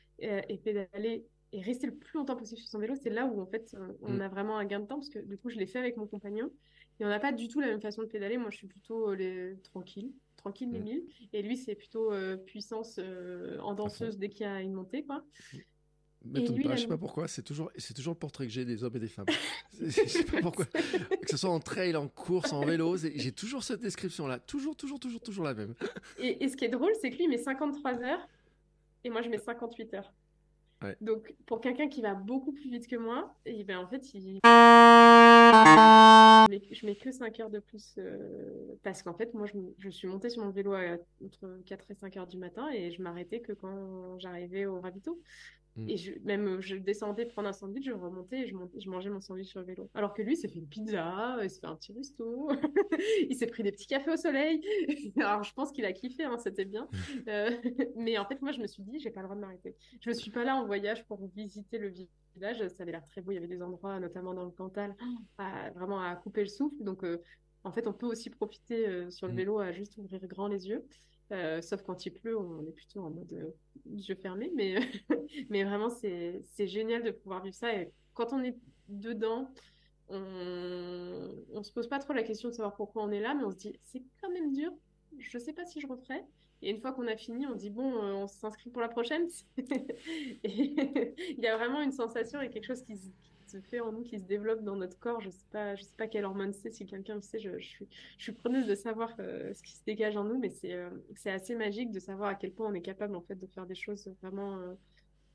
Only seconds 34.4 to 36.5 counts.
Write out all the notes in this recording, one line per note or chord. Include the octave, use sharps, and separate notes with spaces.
A#3
A3
D#3
A3